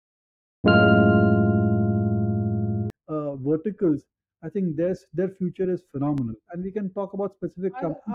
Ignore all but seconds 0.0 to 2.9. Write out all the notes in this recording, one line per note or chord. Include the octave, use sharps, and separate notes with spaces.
F#2 A2 G#3 F4 F6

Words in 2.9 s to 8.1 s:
uh, verticals. I think their their future is phenomenal, and we can talk about specific I'll, companies.